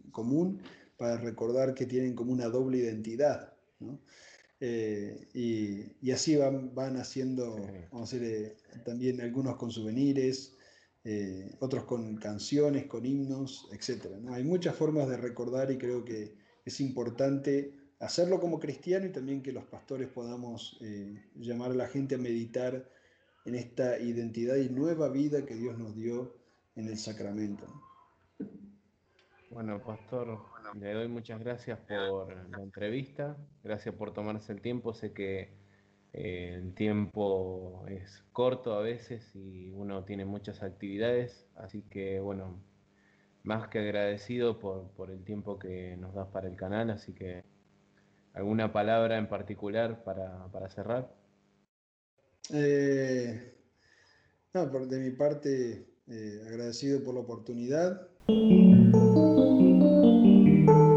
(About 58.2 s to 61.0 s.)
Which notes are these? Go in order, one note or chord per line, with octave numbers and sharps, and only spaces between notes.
A3
F#3
A#2
A4
D#4
C4
F#3
D4
A#3
G3
D#3
A4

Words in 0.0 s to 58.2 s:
común, para recordar que tienen como una doble identidad. Eh, y, así van, van haciendo, vamos a decir, eh, también algunos con souvenirs, eh, otros con canciones, con himnos, etc. Hay muchas formas de recordar y creo que es importante hacerlo como cristiano y también que los pastores podamos llamar a la gente a meditar en esta identidad y nueva vida que Dios nos dio en el sacramento. Bueno, pastor, le doy muchas gracias por la entrevista, gracias por tomarse el tiempo, sé que eh, el tiempo es corto a veces y uno tiene muchas actividades, así que bueno, más que agradecido por, el tiempo que nos das para el canal, así que alguna palabra en particular para, cerrar. Eh, no, por, de mi parte, eh, agradecido por la oportunidad,